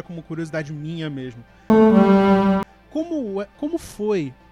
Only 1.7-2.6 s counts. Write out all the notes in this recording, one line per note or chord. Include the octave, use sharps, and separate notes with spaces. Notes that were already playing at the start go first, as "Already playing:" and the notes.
Already playing: A3
G3